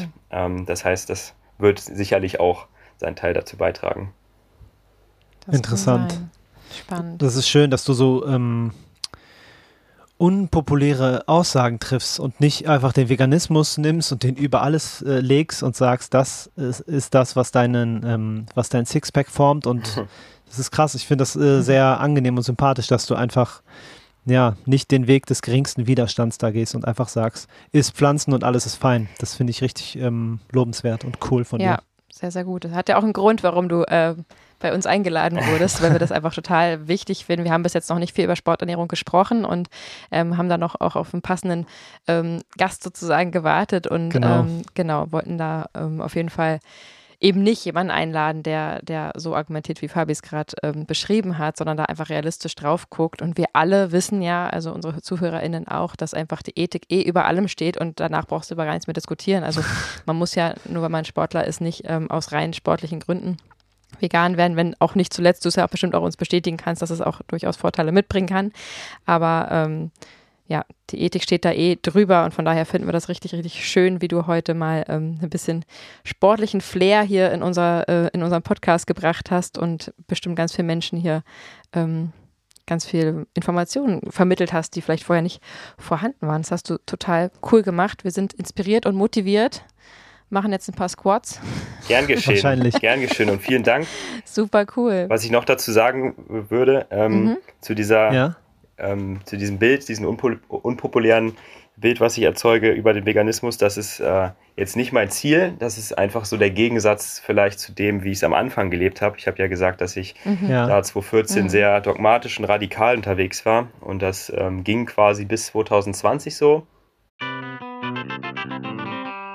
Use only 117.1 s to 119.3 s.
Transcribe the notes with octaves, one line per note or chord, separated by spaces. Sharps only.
C3 B4 D5
B3
B3
B2 B4 D5
A4 C5
C2
A4 C5
C2 F4 A4
E4 G4
C2
C4 E4
A2 C4
D4
G3
C4
G3